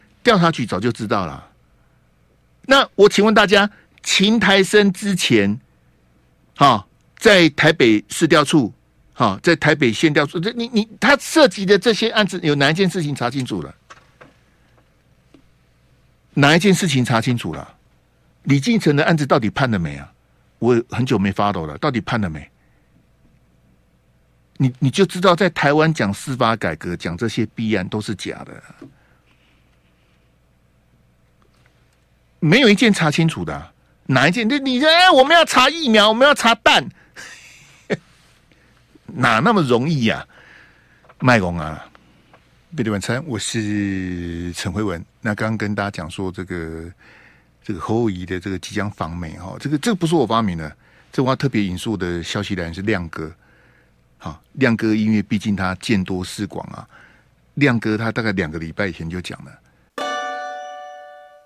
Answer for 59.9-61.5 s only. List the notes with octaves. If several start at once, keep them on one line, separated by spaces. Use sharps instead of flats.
D5 F#5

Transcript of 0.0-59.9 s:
调查局早就知道了。那我请问大家，秦台生之前，好。在台北市调处，哈，在台北县调处，这你你他涉及的这些案子，有哪一件事情查清楚了？哪一件事情查清楚了？李进成的案子到底判了没啊？我很久没发抖了，到底判了没？你你就知道，在台湾讲司法改革，讲这些弊案都是假的，没有一件查清楚的。哪一件？你你哎，我们要查疫苗，我们要查蛋。哪那么容易呀？麦公啊，贝蒂晚餐，我是陈慧文。那刚刚跟大家讲说，这个这个侯友宜的这个即将访美哈，这个这个不是我发明的，这我要特别引述的消息来源是亮哥。好，亮哥因为毕竟他见多识广啊，亮哥他大概两个礼拜以前就讲了，